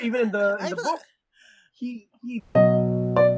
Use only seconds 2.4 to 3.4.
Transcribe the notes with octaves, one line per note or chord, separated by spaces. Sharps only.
B2 F#3 D#5
D5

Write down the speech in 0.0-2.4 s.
even in the in the book, he he